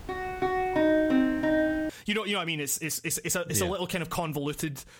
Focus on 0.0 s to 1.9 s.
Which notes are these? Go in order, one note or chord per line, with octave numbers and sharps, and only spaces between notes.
F#4
F#4
D#4
C4
D#4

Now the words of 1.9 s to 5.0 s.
You know, you know what I mean? It's it's it's it's a it's a little kind of convoluted.